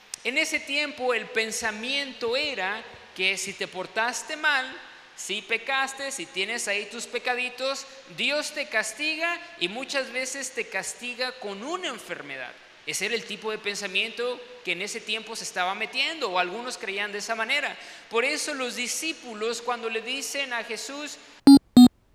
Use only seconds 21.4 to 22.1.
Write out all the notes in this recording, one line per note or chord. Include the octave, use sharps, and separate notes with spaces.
C#4
B3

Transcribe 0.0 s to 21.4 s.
En ese tiempo el pensamiento era que si te portaste mal, si pecaste, si tienes ahí tus pecaditos, Dios te castiga y muchas veces te castiga con una enfermedad. Ese era el tipo de pensamiento que en ese tiempo se estaba metiendo, o algunos creían de esa manera. Por eso los discípulos cuando le dicen a Jesús,